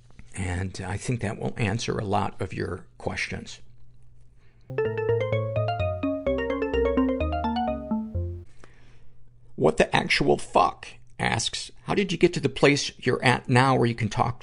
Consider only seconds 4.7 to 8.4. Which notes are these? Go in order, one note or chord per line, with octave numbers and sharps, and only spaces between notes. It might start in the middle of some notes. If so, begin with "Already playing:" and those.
Already playing: C3
A4
A2 A#4
A4
A2 A#4
C5
A2 C#5
A2 D#5
F5
F#2 D#5
C#4 D#5
C2 C#5
A#4
C#4 C5
A4
C2 A#4
C#5
C4 A#4
C5
D#2 D#5
F5
A#3 A5
F#5
C#2 D#5
A3
F2